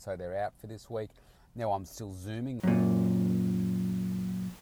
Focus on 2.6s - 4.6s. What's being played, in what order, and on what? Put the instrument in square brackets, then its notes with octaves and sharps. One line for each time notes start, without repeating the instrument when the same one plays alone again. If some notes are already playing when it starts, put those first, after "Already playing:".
[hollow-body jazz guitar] F#2 A#2